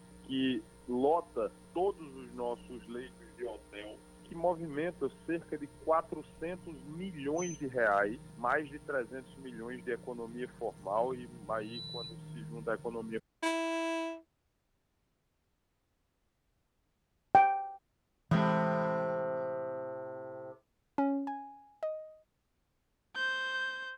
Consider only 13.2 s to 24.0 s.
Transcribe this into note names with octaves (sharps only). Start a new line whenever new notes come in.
E4
G5
A2 C3 E3 G#3
C#4
G#5
D#5
C5 G6